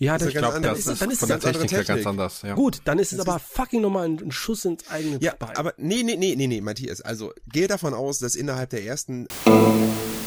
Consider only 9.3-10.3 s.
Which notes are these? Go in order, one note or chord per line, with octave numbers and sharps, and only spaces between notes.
A2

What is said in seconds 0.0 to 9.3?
Ja, das, ich glaube, das ist, dann ist von der Technik her ganz anders. Ja. Gut, dann ist es das aber ist fucking nochmal ein, ein, Schuss ins eigene Ja, Bein. aber nee, nee, nee, nee, nee, Matthias, also gehe davon aus, dass innerhalb der ersten